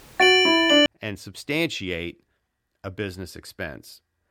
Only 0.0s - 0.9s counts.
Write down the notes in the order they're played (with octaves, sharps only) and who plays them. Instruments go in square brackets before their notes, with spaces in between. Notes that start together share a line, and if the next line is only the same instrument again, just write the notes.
[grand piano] F#4 [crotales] A6 D7 F#7
[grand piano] E4
[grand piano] D4 [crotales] F#7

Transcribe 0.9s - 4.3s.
and substantiate a business expense.